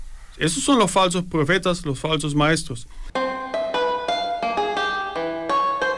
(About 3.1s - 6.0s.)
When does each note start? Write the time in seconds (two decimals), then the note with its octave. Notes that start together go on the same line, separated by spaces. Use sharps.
3.15 C4
3.54 E5
3.74 B4
4.08 F5
4.43 A#3
4.57 G#4
4.77 G4
5.16 E3
5.49 C#5
5.82 C5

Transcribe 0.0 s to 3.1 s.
Esos son los falsos profetas, los falsos maestros.